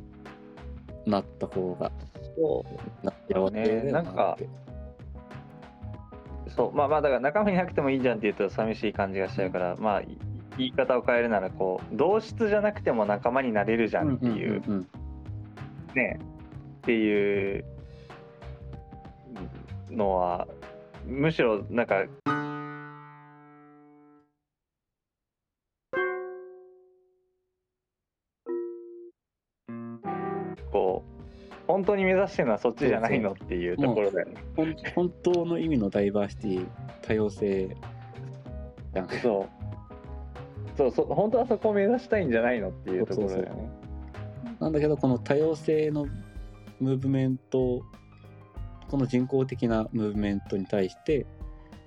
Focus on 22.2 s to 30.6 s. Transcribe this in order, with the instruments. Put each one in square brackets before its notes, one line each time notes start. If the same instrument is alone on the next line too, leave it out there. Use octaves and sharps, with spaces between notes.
[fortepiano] D3 D#6 F#6
[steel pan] F#4 C5
[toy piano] F4 A#4
[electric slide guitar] A#2
[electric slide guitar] G2 E3 F#4 [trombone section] G4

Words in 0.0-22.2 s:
なった方がそう。なそうねなんかそう。まあまあだから仲間いなくてもいいじゃんって言うと寂しい感じがしちゃうから、まあい言い方を変えるならこう同質じゃなくても仲間になれるじゃんっていう,、ね。っていうのはむしろなんか